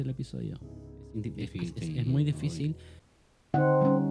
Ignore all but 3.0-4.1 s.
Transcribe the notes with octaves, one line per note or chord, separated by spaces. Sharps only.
D3 C4 D#4 F#5
G3 C#4